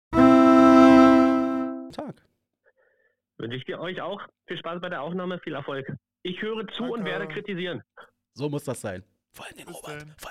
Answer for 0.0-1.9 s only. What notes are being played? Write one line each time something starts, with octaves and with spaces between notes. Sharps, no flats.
C4 E4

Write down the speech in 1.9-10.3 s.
Tag. Wünsche ich dir euch auch viel Spaß bei der Aufnahme, viel Erfolg. Ich höre zu und Danke. werde kritisieren. So muss das sein. Vor allem dem Bis Robert. Vor